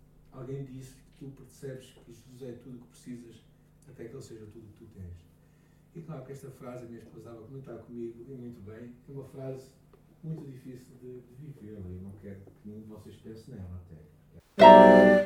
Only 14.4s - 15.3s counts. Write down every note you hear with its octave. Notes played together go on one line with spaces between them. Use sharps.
B1 G3 C5 D5 E5 A#5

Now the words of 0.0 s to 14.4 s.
Alguém disse que tu percebes que Jesus é tudo o que precisas até que Ele seja tudo o que tu tens. E claro que esta frase, a minha esposa estava a comentar comigo, e muito bem, é uma frase muito difícil de, de viver, e não quero que nenhum de vocês pense nela até,